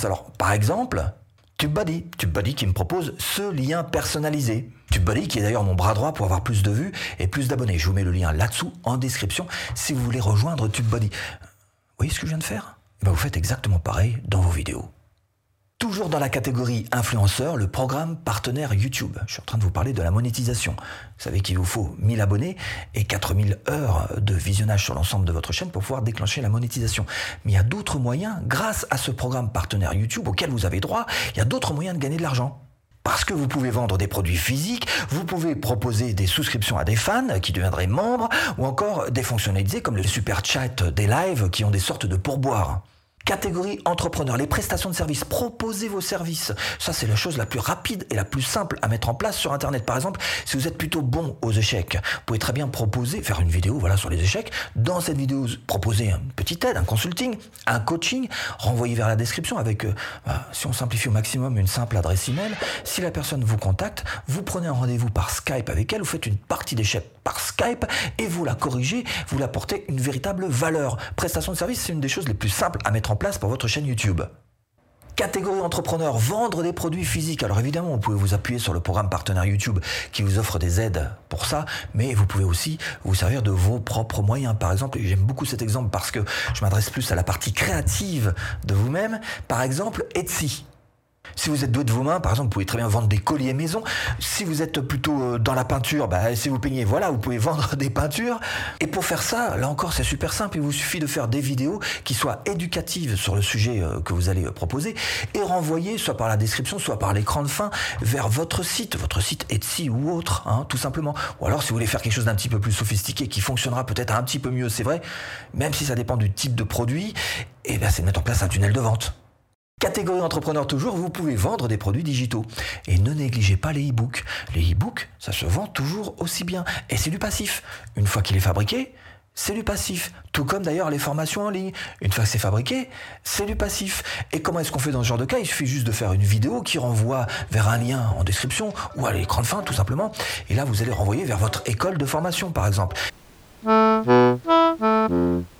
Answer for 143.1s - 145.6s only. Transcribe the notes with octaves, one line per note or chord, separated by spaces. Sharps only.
A3
B2
E4
A3
F2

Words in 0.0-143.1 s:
Alors, par exemple, TubeBuddy. TubeBuddy qui me propose ce lien personnalisé. TubeBuddy qui est d'ailleurs mon bras droit pour avoir plus de vues et plus d'abonnés. Je vous mets le lien là-dessous en description si vous voulez rejoindre TubeBuddy. Vous voyez ce que je viens de faire? Eh ben, Vous faites exactement pareil dans vos vidéos. Toujours dans la catégorie influenceur, le programme partenaire YouTube. Je suis en train de vous parler de la monétisation. Vous savez qu'il vous faut 1000 abonnés et 4000 heures de visionnage sur l'ensemble de votre chaîne pour pouvoir déclencher la monétisation. Mais il y a d'autres moyens, grâce à ce programme partenaire YouTube auquel vous avez droit, il y a d'autres moyens de gagner de l'argent. Parce que vous pouvez vendre des produits physiques, vous pouvez proposer des souscriptions à des fans qui deviendraient membres, ou encore des fonctionnalités comme le super chat des lives qui ont des sortes de pourboires. Catégorie entrepreneur, les prestations de services, proposez vos services. Ça, c'est la chose la plus rapide et la plus simple à mettre en place sur Internet. Par exemple, si vous êtes plutôt bon aux échecs, vous pouvez très bien proposer, faire une vidéo voilà, sur les échecs. Dans cette vidéo, proposer une petite aide, un consulting, un coaching, renvoyer vers la description avec, euh, bah, si on simplifie au maximum, une simple adresse email. Si la personne vous contacte, vous prenez un rendez-vous par Skype avec elle, vous faites une partie d'échecs par Skype et vous la corrigez, vous l'apportez une véritable valeur. Prestation de service, c'est une des choses les plus simples à mettre en place pour votre chaîne YouTube. Catégorie entrepreneur, vendre des produits physiques. Alors évidemment, vous pouvez vous appuyer sur le programme partenaire YouTube qui vous offre des aides pour ça, mais vous pouvez aussi vous servir de vos propres moyens. Par exemple, j'aime beaucoup cet exemple parce que je m'adresse plus à la partie créative de vous-même. Par exemple, Etsy. Si vous êtes doué de vos mains, par exemple, vous pouvez très bien vendre des colliers maison. Si vous êtes plutôt euh, dans la peinture, bah, si vous peignez, voilà, vous pouvez vendre des peintures. Et pour faire ça, là encore, c'est super simple. Il vous suffit de faire des vidéos qui soient éducatives sur le sujet euh, que vous allez euh, proposer et renvoyer soit par la description, soit par l'écran de fin vers votre site, votre site Etsy ou autre, hein, tout simplement. Ou alors, si vous voulez faire quelque chose d'un petit peu plus sophistiqué qui fonctionnera peut-être un petit peu mieux, c'est vrai, même si ça dépend du type de produit, eh c'est de mettre en place un tunnel de vente. Catégorie entrepreneur toujours, vous pouvez vendre des produits digitaux. Et ne négligez pas les e-books. Les e-books, ça se vend toujours aussi bien. Et c'est du passif. Une fois qu'il est fabriqué, c'est du passif. Tout comme d'ailleurs les formations en ligne. Une fois que c'est fabriqué, c'est du passif. Et comment est-ce qu'on fait dans ce genre de cas? Il suffit juste de faire une vidéo qui renvoie vers un lien en description ou à l'écran de fin tout simplement. Et là, vous allez renvoyer vers votre école de formation par exemple.